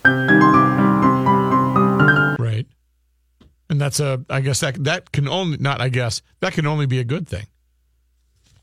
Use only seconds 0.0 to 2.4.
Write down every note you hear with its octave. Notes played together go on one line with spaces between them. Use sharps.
C3 G6
D#3 G3 G#6
C6
C3 D6
D#3 G3
C3 C6
G3 B5
C3 C6
G3 D#6
D3 F6
G6
F6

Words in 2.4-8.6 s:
Right. And that's a, I guess that that can only, not I guess, that can only be a good thing.